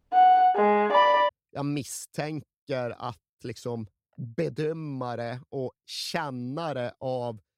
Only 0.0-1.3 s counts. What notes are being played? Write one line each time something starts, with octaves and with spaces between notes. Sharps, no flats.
F#5
G#3
D5 B5